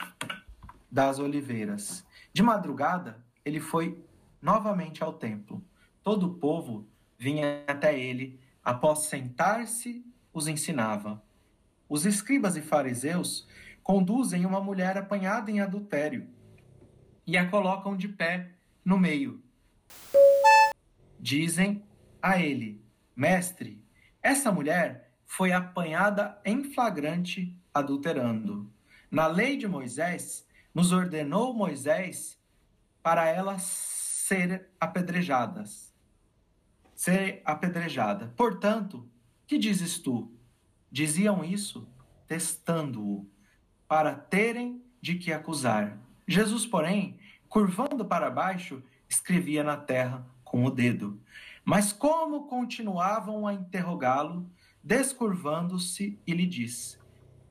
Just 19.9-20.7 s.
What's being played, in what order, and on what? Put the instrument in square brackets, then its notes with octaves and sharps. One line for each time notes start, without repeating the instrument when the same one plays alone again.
[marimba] C#5
[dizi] A5